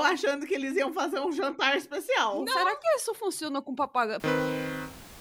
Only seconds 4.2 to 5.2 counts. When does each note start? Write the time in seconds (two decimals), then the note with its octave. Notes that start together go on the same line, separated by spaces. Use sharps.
4.24 D#3 C4 B4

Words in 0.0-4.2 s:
Eu achando que eles iam fazer um jantar especial. Será que isso funciona com papaga...